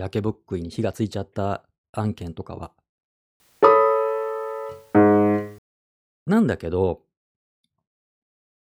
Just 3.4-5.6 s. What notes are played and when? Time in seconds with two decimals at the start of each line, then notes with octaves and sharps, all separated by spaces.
3.63 A4 C#5 B5 D#6
4.95 G#2